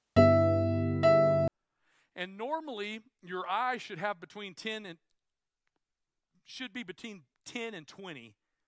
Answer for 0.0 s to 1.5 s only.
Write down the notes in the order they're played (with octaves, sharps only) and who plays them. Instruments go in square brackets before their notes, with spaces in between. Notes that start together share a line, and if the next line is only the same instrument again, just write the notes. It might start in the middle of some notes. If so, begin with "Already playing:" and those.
[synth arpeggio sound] G2 D3 B3 E4 G4 [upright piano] E5
[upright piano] E5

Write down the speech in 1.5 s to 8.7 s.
And normally, your eye should have between 10 and should be between 10 and 20